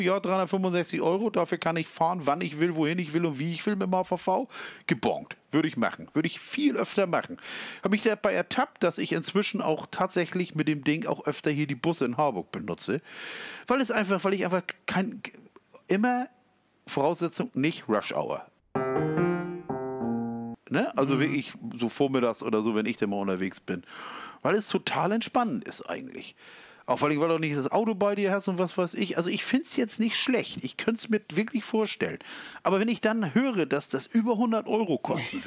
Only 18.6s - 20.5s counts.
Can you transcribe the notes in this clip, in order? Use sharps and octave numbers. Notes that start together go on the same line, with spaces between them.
C3
D#3
F3
C3
A#2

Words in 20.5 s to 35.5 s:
Ne? Also mhm. wirklich so vormittags oder so, wenn ich dann mal unterwegs bin. Weil es total entspannend ist eigentlich. Auch weil, ich, weil du nicht das Auto bei dir hast und was weiß ich. Also ich finde es jetzt nicht schlecht. Ich könnte es mir wirklich vorstellen. Aber wenn ich dann höre, dass das über 100 Euro kosten